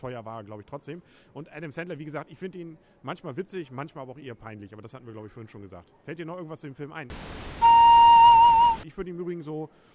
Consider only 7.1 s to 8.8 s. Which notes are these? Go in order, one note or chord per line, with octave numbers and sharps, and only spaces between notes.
A#5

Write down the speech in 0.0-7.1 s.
Teuer war, glaube ich, trotzdem. Und Adam Sandler, wie gesagt, ich finde ihn manchmal witzig, manchmal aber auch eher peinlich. Aber das hatten wir, glaube ich, vorhin schon gesagt. Fällt dir noch irgendwas zu dem Film ein?